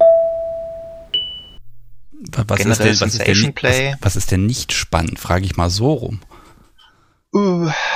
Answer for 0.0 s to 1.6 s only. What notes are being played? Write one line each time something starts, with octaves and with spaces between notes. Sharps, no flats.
E5
F#7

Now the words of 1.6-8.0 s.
Wa- Was ist, generell denn, was, ist denn, Sensation nicht- Play. was, was ist denn nicht spannend? Frage ich mal so rum. Äh,